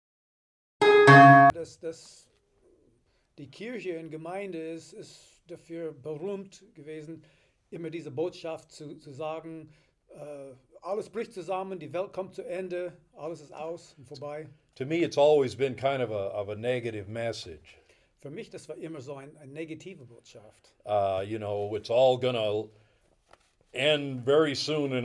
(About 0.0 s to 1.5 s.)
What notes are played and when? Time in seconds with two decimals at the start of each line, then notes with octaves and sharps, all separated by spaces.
0.81 G#4
1.07 C#3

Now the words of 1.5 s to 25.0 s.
dass, dass die Kirche in Gemeinde ist, ist dafür berühmt gewesen, immer diese Botschaft zu, zu sagen, äh, alles bricht zusammen, die Welt kommt zu Ende, alles ist aus und vorbei. To me, it's always been kind of a, of a negative message. Für mich, das war immer so ein, eine negative Botschaft. Uh, you know, it's all to end very soon in